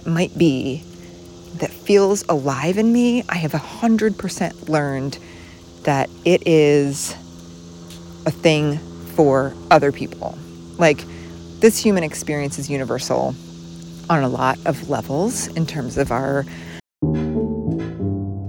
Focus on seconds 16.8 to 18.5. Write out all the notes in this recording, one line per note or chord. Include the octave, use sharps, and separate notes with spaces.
D#2
A3
A1
G2